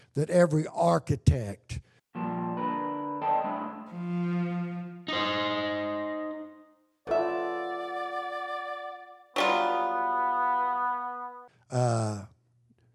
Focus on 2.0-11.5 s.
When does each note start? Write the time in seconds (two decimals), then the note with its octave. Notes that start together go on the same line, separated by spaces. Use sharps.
2.15 A#2 F3 G3 A#3
2.57 D3 D4 A#4 B4
3.22 A4 C5 D5 D#5 G5 A5
3.44 G#3 A3 D4 E4
3.91 F3
5.08 D#4 C5
7.07 C#3 F4 A4 B4 D5 E5 F#5
9.36 F#3 G3 B3 F4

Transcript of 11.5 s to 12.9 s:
uh,